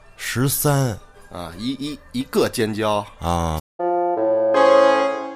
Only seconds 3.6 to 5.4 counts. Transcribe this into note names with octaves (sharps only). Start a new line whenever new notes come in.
F3
A2
C#4 G#4 C5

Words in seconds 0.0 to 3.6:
十三啊，一一一个尖椒啊？